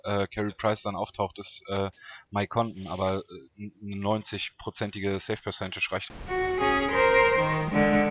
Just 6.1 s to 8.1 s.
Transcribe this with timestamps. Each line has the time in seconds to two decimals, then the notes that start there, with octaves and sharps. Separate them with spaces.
6.28 F#4
6.60 C#4 G#4
6.91 A#4 C5
7.39 D#3
7.70 D3 G#3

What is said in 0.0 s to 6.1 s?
äh, Carey Price dann auftaucht, ist äh, Mike Conton, aber äh, eine 90-prozentige Safe Percentage reicht